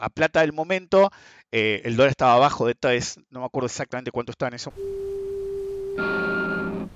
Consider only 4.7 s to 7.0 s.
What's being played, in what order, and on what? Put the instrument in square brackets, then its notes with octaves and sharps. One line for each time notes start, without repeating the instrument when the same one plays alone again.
[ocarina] G4
[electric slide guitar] F2 G#2 F#3 [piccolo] F6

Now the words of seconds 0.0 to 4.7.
A plata del momento, eh, el dólar estaba abajo de 3, no me acuerdo exactamente cuánto estaba en ese